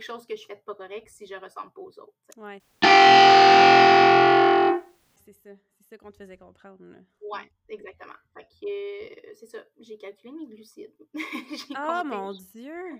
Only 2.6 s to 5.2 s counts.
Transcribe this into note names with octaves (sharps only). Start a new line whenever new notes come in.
F4 G4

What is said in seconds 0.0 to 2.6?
chose que je fais de pas correct si je ressemble pas aux autres. Ouais,